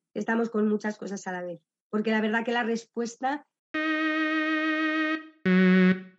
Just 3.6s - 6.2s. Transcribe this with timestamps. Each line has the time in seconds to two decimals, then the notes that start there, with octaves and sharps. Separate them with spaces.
3.74 D#4
5.46 F#3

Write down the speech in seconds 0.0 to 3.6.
Estamos con muchas cosas a la vez. Porque la verdad que la respuesta